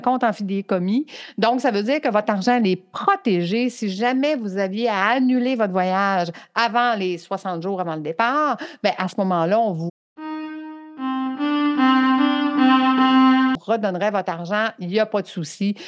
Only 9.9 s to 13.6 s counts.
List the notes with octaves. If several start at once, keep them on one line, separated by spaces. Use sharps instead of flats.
D#4
C4
D4
C4
D4
C4
C4